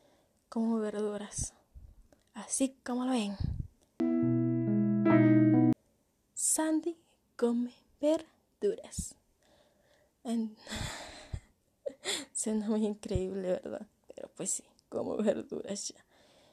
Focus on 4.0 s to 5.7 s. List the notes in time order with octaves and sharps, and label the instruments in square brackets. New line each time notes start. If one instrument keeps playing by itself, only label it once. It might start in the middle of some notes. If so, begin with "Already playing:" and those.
Already playing: [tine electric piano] B3 [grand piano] E4
[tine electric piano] B2
G#3
[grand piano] E4
[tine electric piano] B2 [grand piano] D#4
[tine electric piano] B3